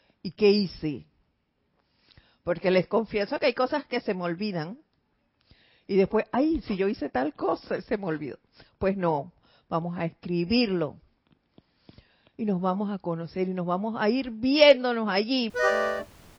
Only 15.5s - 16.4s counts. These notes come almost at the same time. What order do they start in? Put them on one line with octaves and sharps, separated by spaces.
B4 D#5 G4 D5 A3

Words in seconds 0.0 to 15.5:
y qué hice. Porque les confieso que hay cosas que se me olvidan. Y después, ay, si yo hice tal cosa, se me olvidó. Pues no, vamos a escribirlo. Y nos vamos a conocer y nos vamos a ir viéndonos allí.